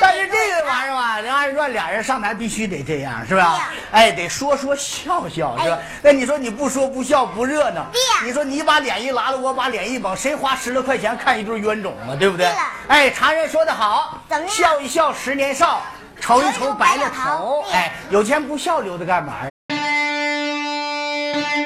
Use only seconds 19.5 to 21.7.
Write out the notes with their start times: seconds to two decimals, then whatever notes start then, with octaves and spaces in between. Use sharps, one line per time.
19.70 D4
21.34 D4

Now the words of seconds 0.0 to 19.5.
但是这个玩意儿吧，人二人转俩人上台必须得这样，是吧？哎，得说说笑笑，是吧？那你说你不说不笑不热闹，你说你把脸一拉了，我把脸一绷，谁花十来块钱看一对冤种啊？对不对？对哎，常人说得好笑一笑十年少。瞅一瞅白了头，哎，有钱不笑留着干嘛呀？